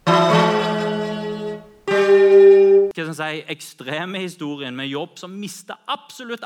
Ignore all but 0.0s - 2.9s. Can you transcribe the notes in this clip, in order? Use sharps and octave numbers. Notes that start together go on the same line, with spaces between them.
E3 E4
E3 G#3
G3 G4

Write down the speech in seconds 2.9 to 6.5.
si, ekstreme historien med jobb som mista absolutt